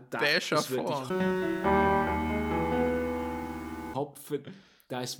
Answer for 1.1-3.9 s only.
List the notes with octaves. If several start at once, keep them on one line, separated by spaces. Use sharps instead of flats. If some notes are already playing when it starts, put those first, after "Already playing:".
Already playing: F#3
F#3
E4
D#2 G3
D#2
D#2
G#3
E3
B3